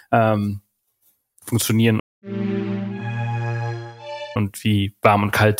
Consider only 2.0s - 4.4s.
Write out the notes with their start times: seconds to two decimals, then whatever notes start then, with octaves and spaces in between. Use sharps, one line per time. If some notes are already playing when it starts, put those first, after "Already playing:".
2.22 A2 G3
2.88 A#2 G#5
3.95 D5 A5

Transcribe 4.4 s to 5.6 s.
und wie warm und kalt